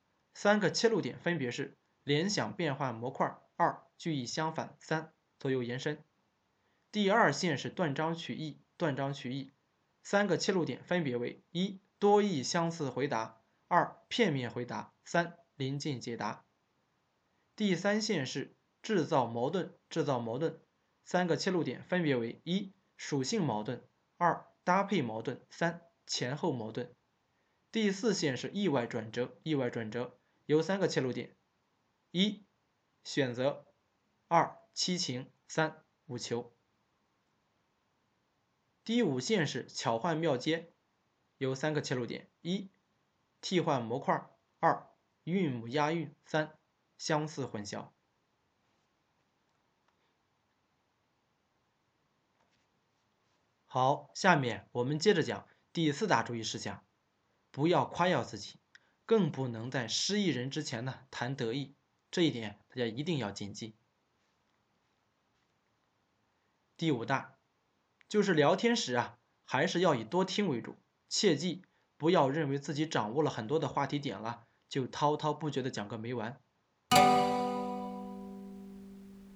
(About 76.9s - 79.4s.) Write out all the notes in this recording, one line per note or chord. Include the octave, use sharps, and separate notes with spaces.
G3 B3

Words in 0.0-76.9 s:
三个切入点分别是联想变换模块二句意相反三左右延伸。第二线是断章取义，断章取义。三个切入点分别为一多义相似回答，二片面回答，三临近解答。第三线是制造矛盾，制造矛盾。三个切入点分别为一属性矛盾，二搭配矛盾，三前后矛盾。第四线是意外转折，意外转折有三个切入点：一选择，二七情，三五求。第五线是巧换妙接，有三个切入点：一替换模块，二韵母押韵，三相似混淆。好，下面我们接着讲第四大注意事项：不要夸耀自己，更不能在失意人之前呢谈得意。这一点大家一定要谨记。第五大就是聊天时啊，还是要以多听为主，切记不要认为自己掌握了很多的话题点了，就滔滔不绝的讲个没完。